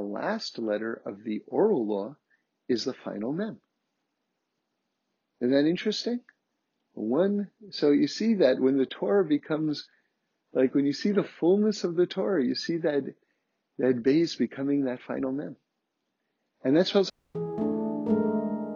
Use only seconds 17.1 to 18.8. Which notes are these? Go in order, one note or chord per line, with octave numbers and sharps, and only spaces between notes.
E3 G#4
A3 D4
G#3 A3 A#4